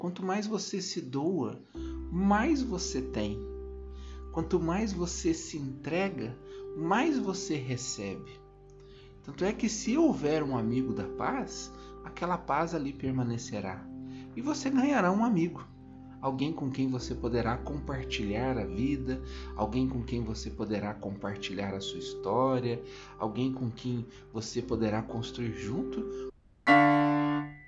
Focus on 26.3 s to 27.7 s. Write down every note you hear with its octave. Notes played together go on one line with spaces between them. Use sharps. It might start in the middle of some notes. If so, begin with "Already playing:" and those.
D3 D4 F5 C#6 B6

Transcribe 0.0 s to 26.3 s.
Quanto mais você se doa, mais você tem. Quanto mais você se entrega, mais você recebe. Tanto é que se houver um amigo da paz, aquela paz ali permanecerá. E você ganhará um amigo alguém com quem você poderá compartilhar a vida, alguém com quem você poderá compartilhar a sua história, alguém com quem você poderá construir junto,